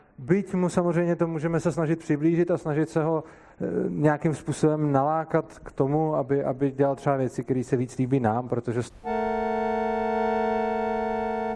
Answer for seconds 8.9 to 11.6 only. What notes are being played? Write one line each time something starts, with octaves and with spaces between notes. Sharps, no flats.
A3 A#4 F#5 A5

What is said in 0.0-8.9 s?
Byť mu samozřejmě to můžeme se snažit přiblížit a snažit se ho e, nějakým způsobem nalákat k tomu, aby, aby dělal třeba věci, které se víc líbí nám, protože z